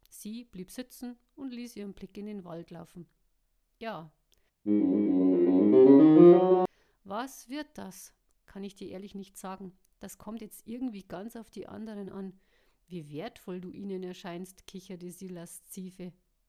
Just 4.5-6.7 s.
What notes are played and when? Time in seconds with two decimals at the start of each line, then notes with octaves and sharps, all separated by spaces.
4.66 G#2
4.80 F#2
4.93 G#2
5.06 F#2
5.20 F#2
5.32 F2
5.46 F#2
5.59 G#2
5.72 C3
5.85 C#3
5.99 D#3
6.17 F3
6.33 F#3
6.50 F#3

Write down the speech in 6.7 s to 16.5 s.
was wird das? Kann ich dir ehrlich nicht sagen. Das kommt jetzt irgendwie ganz auf die anderen an. Wie wertvoll du ihnen erscheinst, kicherte sie laszive.